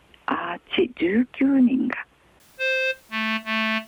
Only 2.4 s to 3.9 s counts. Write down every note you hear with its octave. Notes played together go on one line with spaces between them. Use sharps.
C5
A3
A3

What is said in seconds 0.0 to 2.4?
アーチ19人が